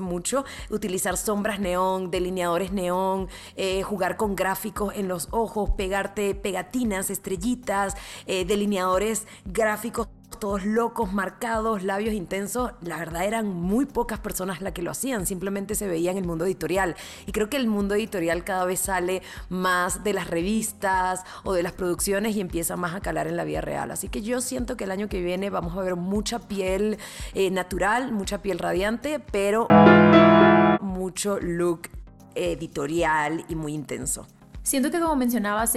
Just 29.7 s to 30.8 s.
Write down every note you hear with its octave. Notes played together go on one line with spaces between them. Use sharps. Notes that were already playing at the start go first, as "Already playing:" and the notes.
Already playing: G#2 E3 E4
F4
E4
F4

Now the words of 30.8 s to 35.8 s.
mucho look editorial y muy intenso. Siento que como mencionabas,